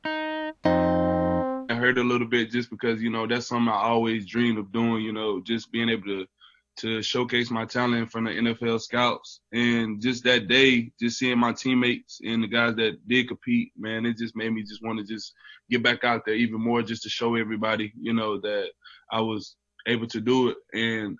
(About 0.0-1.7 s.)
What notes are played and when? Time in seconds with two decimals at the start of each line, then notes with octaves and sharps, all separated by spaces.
0.05 D#4
0.65 F2 C4 D#4